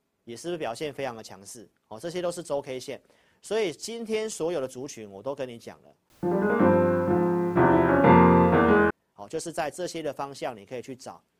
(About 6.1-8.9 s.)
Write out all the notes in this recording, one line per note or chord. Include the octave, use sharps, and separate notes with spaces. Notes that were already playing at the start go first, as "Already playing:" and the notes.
F3
G3
G#3
A#3
G2 F3 C4
G#2 F3
E2 C3 F3 E4
E4
C#4
F2 C3 F3 A#3
E2 E3 A#3
G#3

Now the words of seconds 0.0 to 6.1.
也是不是表现非常的强势？哦，这些都是周 K 线，所以今天所有的族群我都跟你讲了，